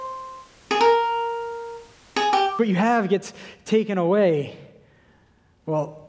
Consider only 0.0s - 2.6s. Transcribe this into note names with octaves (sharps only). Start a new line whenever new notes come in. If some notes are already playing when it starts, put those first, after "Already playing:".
Already playing: C5
G#4
A#4
G#4
G4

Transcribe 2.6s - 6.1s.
what you have gets taken away, well,